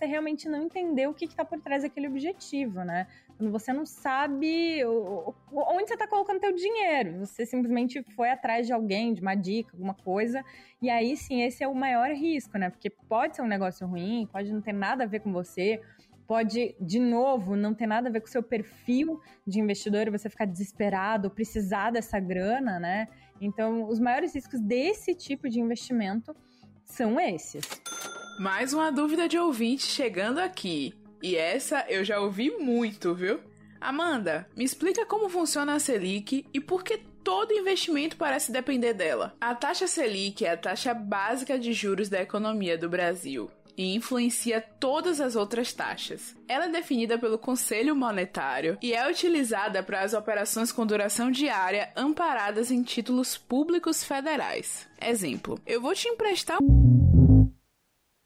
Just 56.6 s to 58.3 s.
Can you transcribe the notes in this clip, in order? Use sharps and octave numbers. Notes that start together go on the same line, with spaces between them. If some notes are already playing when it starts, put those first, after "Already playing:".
Already playing: C#4
B1
B2
F1
E2 C3
G#1 C4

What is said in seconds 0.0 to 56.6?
realmente não entendeu o que está por trás daquele objetivo, né? Quando você não sabe o, o, onde você está colocando teu dinheiro, você simplesmente foi atrás de alguém, de uma dica, alguma coisa, e aí sim, esse é o maior risco, né? Porque pode ser um negócio ruim, pode não ter nada a ver com você, pode, de novo, não ter nada a ver com o seu perfil de investidor, você ficar desesperado, precisar dessa grana, né? Então, os maiores riscos desse tipo de investimento são esses. Mais uma dúvida de ouvinte chegando aqui. E essa eu já ouvi muito, viu? Amanda, me explica como funciona a Selic e por que todo investimento parece depender dela. A taxa Selic é a taxa básica de juros da economia do Brasil e influencia todas as outras taxas. Ela é definida pelo Conselho Monetário e é utilizada para as operações com duração diária amparadas em títulos públicos federais. Exemplo: eu vou te emprestar